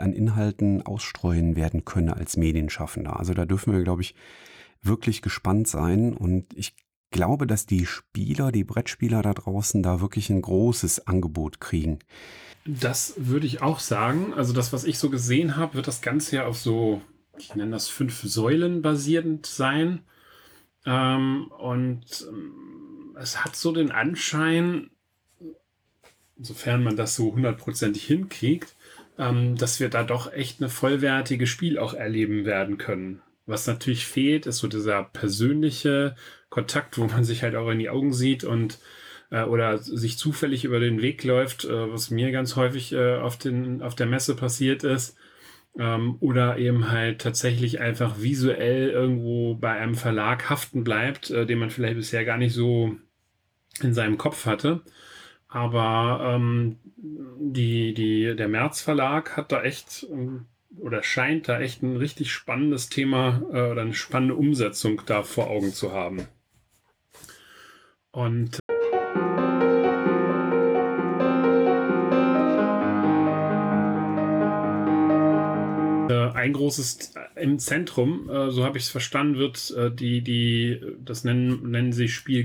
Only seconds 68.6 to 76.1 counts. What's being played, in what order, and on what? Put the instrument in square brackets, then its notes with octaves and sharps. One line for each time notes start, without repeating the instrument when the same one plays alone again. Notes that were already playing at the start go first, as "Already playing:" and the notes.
[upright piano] A#4
F#4
F3
C4
A#4
F#4
F3
C4
A#4
F#4
F3
C4
A#4
F#4
F3
C4
D#4
G#3
G#2
D#3
D#4
G#3
G#2
D#3
D#4
G#3
G#2
D#3
D#4
G#3
G#2
D#3